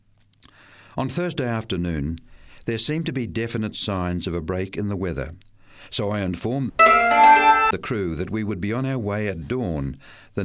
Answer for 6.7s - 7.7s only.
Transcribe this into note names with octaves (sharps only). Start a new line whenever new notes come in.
E5
A#3 F5
D4
G5
A4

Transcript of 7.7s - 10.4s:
the crew that we would be on our way at dawn the